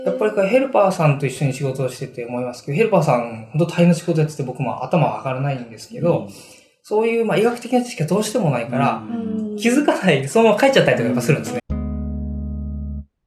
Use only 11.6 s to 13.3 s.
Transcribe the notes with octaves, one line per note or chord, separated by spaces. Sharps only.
D2 G#3 B3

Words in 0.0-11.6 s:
やっぱりこれヘルパーさんと一緒に仕事をしてて思いますけど、ヘルパーさん、本当大変な仕事やってて僕も頭は上がらないんですけど、そういうまあ医学的な知識がどうしてもないから、うん。気づかないでそのまま帰っちゃったりとかやっぱするんですね。